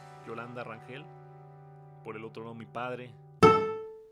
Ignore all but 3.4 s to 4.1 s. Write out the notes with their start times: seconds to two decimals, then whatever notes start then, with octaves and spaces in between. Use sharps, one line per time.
3.43 A4